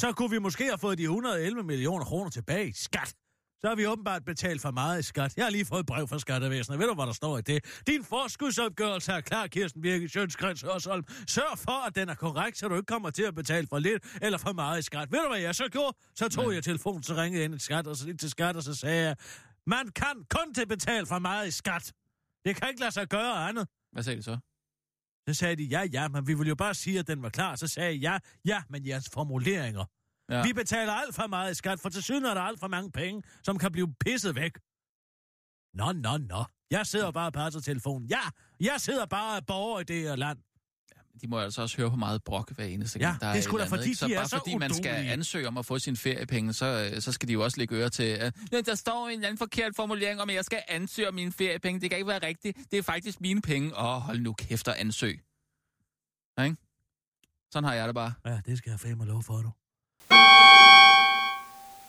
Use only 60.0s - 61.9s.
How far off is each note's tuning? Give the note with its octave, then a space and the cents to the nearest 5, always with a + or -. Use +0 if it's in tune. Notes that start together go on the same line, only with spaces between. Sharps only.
G5 +0 C#6 +0